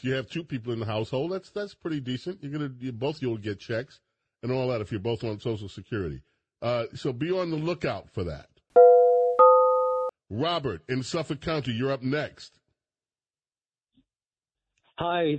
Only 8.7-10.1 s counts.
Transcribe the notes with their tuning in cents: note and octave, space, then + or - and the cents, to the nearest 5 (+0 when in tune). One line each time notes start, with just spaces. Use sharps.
B4 +0 F5 +0
C5 -40 A5 +0 D#6 +0